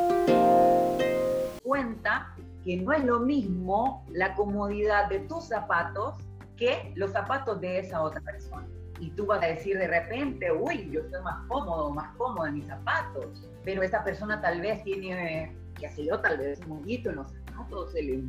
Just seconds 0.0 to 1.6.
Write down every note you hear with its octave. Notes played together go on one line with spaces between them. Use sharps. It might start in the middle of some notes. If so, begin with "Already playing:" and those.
Already playing: F4
G4
C3 F3 A#3 D#4 F4
C5 D#5